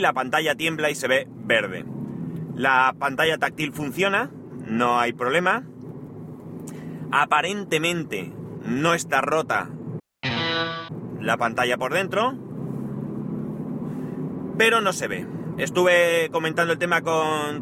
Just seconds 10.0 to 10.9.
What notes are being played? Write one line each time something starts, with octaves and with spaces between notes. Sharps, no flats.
C3
A#2
E3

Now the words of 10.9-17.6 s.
la pantalla por dentro, pero no se ve. Estuve comentando el tema con,